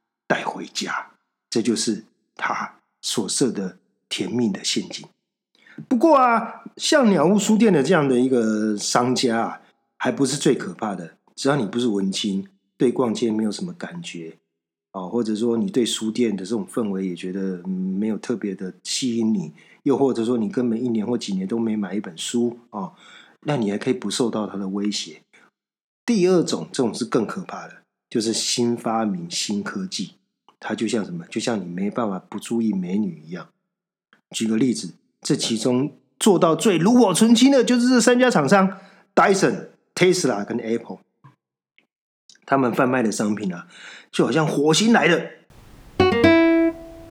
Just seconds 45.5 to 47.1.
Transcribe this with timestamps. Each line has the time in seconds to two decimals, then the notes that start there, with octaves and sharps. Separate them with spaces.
46.00 F#4
46.12 A#3
46.24 E4